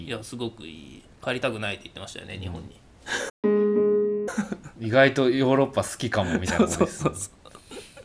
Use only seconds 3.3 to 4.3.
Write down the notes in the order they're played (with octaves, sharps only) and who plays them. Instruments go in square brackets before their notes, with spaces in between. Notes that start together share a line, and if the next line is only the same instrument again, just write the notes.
[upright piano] G#3
G#3